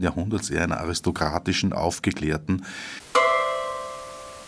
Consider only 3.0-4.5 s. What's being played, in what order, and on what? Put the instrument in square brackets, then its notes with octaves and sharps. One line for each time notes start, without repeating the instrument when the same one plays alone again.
[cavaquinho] C5 D5 E5 C6